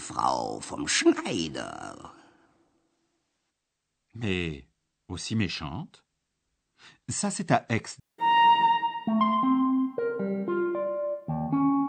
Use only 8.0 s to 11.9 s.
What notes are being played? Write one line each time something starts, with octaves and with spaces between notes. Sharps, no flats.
A#5
A3
C6
C4
A#4
G3
F4
D5
D#2
C#4